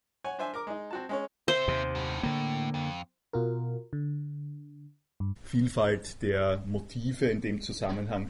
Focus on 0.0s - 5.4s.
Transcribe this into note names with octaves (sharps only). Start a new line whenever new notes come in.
C#5 F#5 G#5
D4 C5 E5 G#5
A#4 D6
G#3 D#4
C4 F#4 A5
G#3 C#4 C#5
C4 C5 E5
D#2 C3
F#2 A2
A2 D3 A#3
F2
B2 F4 F#4 A#4
D3
G2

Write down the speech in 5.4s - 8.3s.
Vielfalt der Motive in dem Zusammenhang